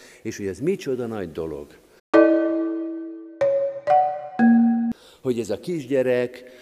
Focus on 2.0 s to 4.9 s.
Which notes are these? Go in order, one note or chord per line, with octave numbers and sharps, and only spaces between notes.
E4 A4 D5 D#5
C#5
D5 F#5
A#3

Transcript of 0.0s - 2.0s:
és hogy ez micsoda nagy dolog,